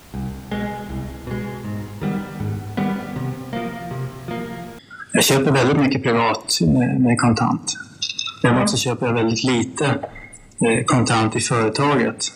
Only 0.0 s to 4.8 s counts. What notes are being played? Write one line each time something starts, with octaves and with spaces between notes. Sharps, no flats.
C2
B2 G#3
C2
B2 G#3
G#2
D#3 G3 B3
G#2
D#3 G3 B3
C3
F3 A#3
C3
F3 A#3